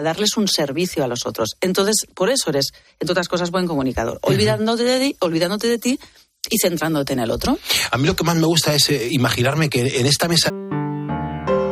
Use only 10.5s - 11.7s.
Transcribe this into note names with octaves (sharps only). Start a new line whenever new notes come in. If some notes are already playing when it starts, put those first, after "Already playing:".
Already playing: G3
D3
D#2
G3 C5